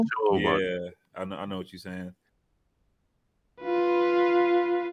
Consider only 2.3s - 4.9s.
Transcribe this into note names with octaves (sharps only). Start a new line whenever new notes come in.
F4 B4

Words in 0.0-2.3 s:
show about Yeah, I know. I know what you're saying.